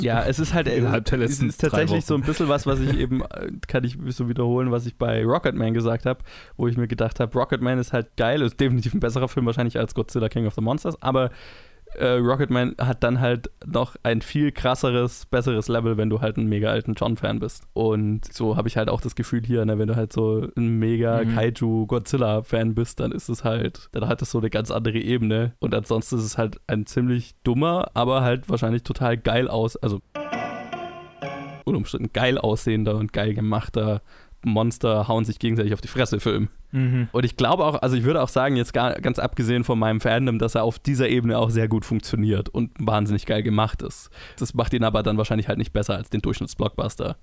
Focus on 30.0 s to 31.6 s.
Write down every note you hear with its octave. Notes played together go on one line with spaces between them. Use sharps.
D4
C2 A#2 A#3 F#5 B5 C#6
F4
C#3 G5 C#6